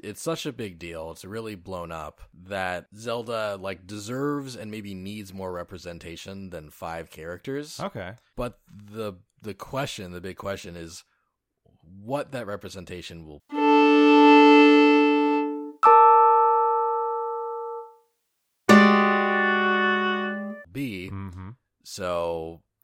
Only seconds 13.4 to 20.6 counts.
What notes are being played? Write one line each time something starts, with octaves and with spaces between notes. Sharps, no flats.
D4 A4
A#4 A5 D6 E6
G#3 F#4 G4 D5